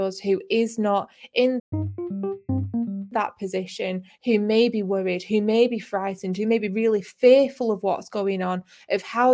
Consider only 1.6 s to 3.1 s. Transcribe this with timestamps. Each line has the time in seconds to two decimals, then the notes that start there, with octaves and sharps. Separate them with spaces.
1.72 G2 D#4
1.98 F4
2.10 G3
2.23 G4
2.49 G2 C4
2.74 A#3
2.87 G3